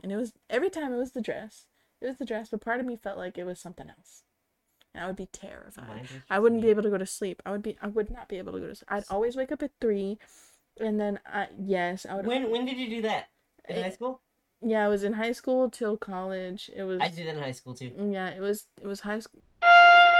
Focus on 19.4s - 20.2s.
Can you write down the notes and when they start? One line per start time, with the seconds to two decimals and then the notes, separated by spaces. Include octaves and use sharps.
19.64 F5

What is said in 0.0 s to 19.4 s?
and it was every time it was the dress It was the dress, but part of me felt like it was something else. And I would be terrified. I wouldn't be able to go to sleep. I would be I would not be able to go to sleep. I'd always wake up at three and then I yes, I would When when did you do that? In Eh, high school? Yeah, I was in high school till college. It was I did in high school too. Yeah, it was it was high school.